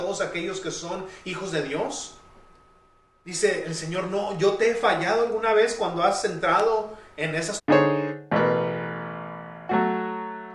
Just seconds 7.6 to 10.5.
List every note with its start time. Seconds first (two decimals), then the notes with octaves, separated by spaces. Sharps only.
7.68 D3 D#4 G#4 C5 C#5
8.31 A1 B2 A3 A#4 B4
9.69 F#3 A3 F#4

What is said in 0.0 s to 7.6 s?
todos aquellos que son hijos de Dios. Dice el Señor, no, yo te he fallado alguna vez cuando has entrado en esas